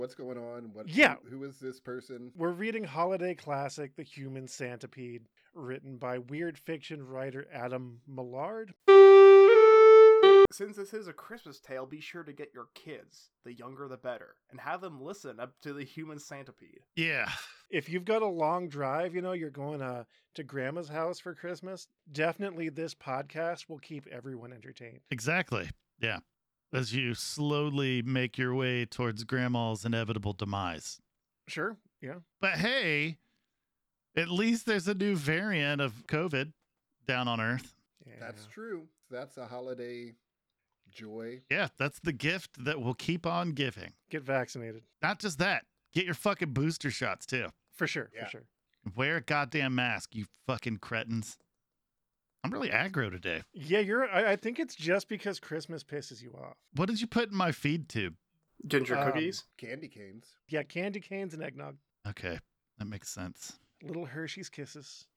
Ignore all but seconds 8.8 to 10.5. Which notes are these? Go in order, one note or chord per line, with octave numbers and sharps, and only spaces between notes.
G4
A#4
A4
G4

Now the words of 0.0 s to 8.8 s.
What's going on? What? Yeah. Who, who is this person? We're reading holiday classic The Human Centipede, written by weird fiction writer Adam Millard.